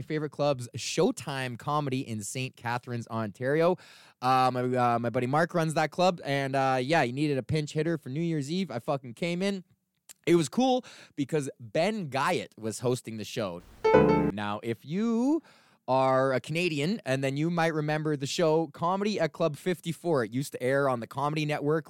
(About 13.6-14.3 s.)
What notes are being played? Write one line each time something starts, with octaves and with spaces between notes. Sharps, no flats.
A4
D2 D3 F3 G#3 B4
A4